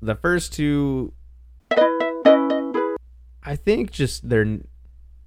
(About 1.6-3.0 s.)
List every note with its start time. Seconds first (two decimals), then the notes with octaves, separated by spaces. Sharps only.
1.71 E5
1.76 B4 D#5
1.81 E4
2.00 E5
2.25 C#4 E4 B4 D#5
2.50 D#5
2.74 E4 G#4 B4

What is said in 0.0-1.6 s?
The first two,